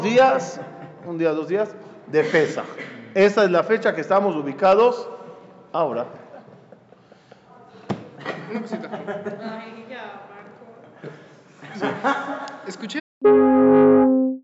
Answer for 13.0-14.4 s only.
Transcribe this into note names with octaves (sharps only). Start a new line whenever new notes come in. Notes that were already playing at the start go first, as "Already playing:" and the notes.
C4 G#4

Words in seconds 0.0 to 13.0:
días, un día, dos días, de. Esa es la fecha que estamos ubicados ahora. Una cosita. Escuché